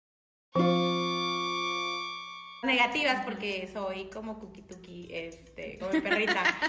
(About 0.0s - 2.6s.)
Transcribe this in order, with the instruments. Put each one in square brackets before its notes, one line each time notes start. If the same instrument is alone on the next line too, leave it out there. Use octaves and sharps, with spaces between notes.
[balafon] F3 [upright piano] C4 F4 [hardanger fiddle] C#6 D6